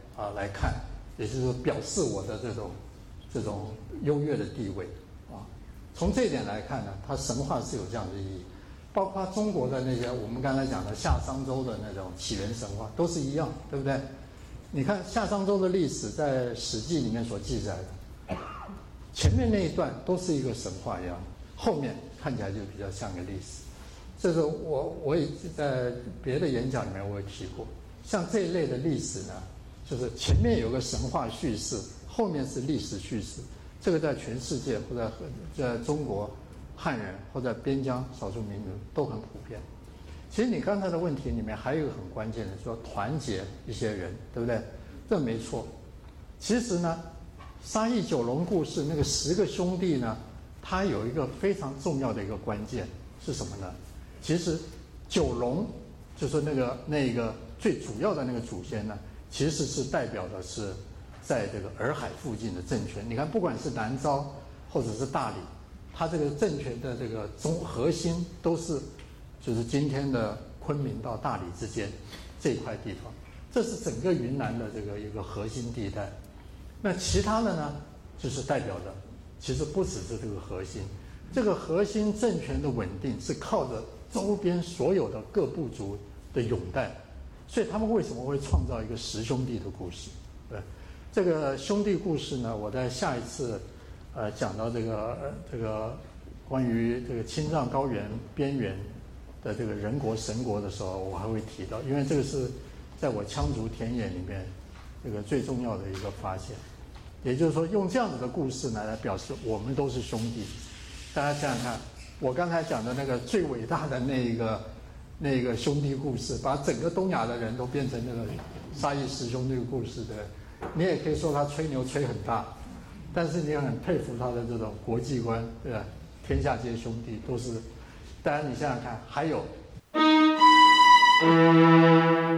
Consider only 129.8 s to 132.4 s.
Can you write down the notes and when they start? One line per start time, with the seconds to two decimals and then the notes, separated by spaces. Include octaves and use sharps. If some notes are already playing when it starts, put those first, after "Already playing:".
129.96 D#4
130.39 B5
131.26 E3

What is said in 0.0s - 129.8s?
啊来看，也就是表示我的这种这种优越的地位啊。从这一点来看呢，它神话是有这样的意义，包括中国的那些我们刚才讲的夏商周的那种起源神话都是一样，对不对？你看夏商周的历史在《史记》里面所记载的，前面那一段都是一个神话一样。后面看起来就比较像个历史，这是我我也在别的演讲里面我也提过，像这一类的历史呢，就是前面有个神话叙事，后面是历史叙事，这个在全世界或者在中国汉人或者边疆少数民族都很普遍。其实你刚才的问题里面还有一个很关键的，说团结一些人，对不对？这没错。其实呢，沙溢九龙故事那个十个兄弟呢。它有一个非常重要的一个关键是什么呢？其实九龙就是那个那个最主要的那个祖先呢，其实是代表的是在这个洱海附近的政权。你看，不管是南诏或者是大理，它这个政权的这个中核心都是就是今天的昆明到大理之间这块地方，这是整个云南的这个一个核心地带。那其他的呢，就是代表的。其实不只是这个核心，这个核心政权的稳定是靠着周边所有的各部族的拥戴所以他们为什么会创造一个十兄弟的故事？对，这个兄弟故事呢，我在下一次，呃，讲到这个这个关于这个青藏高原边缘的这个人国神国的时候，我还会提到，因为这个是在我羌族田野里面这个最重要的一个发现。也就是说，用这样子的故事呢来表示我们都是兄弟。大家想想看，我刚才讲的那个最伟大的那一个那个兄弟故事，把整个东亚的人都变成那个沙溢师兄那个故事的，你也可以说他吹牛吹很大，但是你也很佩服他的这种国际观，对吧？天下皆兄弟，都是。当然，你想想看，还有